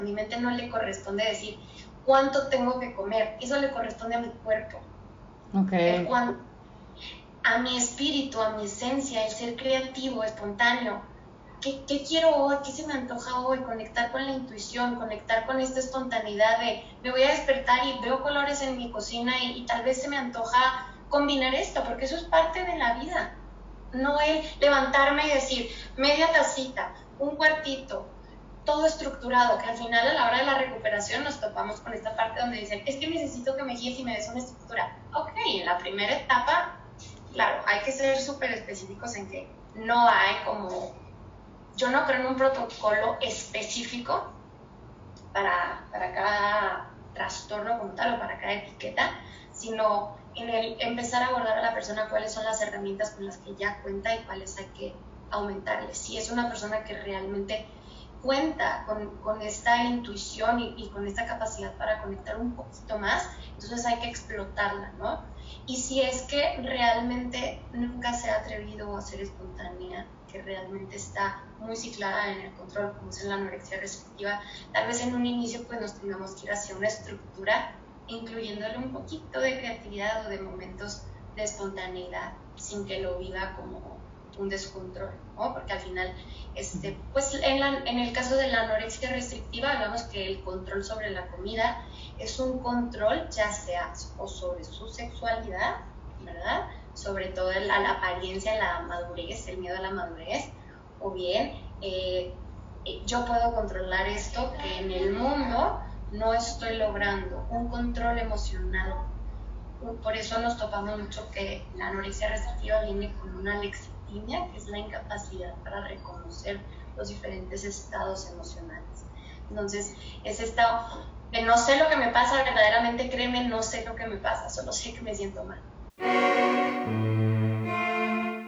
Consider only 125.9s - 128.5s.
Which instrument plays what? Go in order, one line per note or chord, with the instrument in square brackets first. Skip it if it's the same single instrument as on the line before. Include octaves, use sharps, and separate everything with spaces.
[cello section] B3 D4 F#4 A#4 C5 C#5
A2
A3 F4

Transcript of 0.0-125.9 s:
A mi mente no le corresponde decir cuánto tengo que comer. Eso le corresponde a mi cuerpo. Okay. a mi espíritu, a mi esencia, el ser creativo, espontáneo, ¿qué, quiero hoy? ¿Qué se me antoja hoy? Conectar con la intuición, conectar con esta espontaneidad de me voy a despertar y veo colores en mi cocina y, tal vez se me antoja combinar esto, porque eso es parte de la vida. No el levantarme y decir media tacita, un cuartito, todo estructurado, que al final a la hora de la recuperación nos topamos con esta parte donde dicen, es que necesito que me guíes y me des una estructura. Ok, en la primera etapa, claro, hay que ser súper específicos en que no hay como yo no creo en un protocolo específico para, cada trastorno como tal o para cada etiqueta, sino en el empezar a abordar a la persona cuáles son las herramientas con las que ya cuenta y cuáles hay que aumentarle. Si es una persona que realmente cuenta con, con esta intuición y, y, con esta capacidad para conectar un poquito más, entonces hay que explotarla, ¿no? Y si es que realmente nunca se ha atrevido a ser espontánea, que realmente está muy ciclada en el control, como es en la anorexia restrictiva, tal vez en un inicio pues nos tengamos que ir hacia una estructura, incluyéndole un poquito de creatividad o de momentos de espontaneidad, sin que lo viva como un descontrol, ¿no? Porque al final, este, pues en, en el caso de la anorexia restrictiva hablamos que el control sobre la comida es un control ya sea o sobre su sexualidad, ¿verdad? Sobre todo la, la apariencia, la madurez, el miedo a la madurez, o bien eh, eh, yo puedo controlar esto que en el mundo no estoy logrando, un control emocional. Por eso nos topamos mucho que la anorexia restrictiva viene con una alexithymia, que es la incapacidad para reconocer los diferentes estados emocionales. Entonces, es esta no sé lo que me pasa, verdaderamente créeme, no sé lo que me pasa, solo sé que me siento mal.